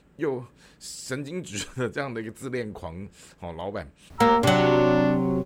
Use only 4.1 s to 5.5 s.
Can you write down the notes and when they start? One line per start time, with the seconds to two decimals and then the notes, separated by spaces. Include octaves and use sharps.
4.20 A#3 A#5 E6
4.43 C3 F#3 D4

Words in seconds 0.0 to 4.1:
又神经质的这样的一个自恋狂，好老板，